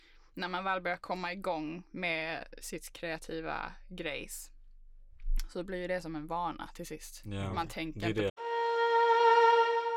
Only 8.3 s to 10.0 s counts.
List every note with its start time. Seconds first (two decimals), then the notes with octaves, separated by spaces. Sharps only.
8.43 A#4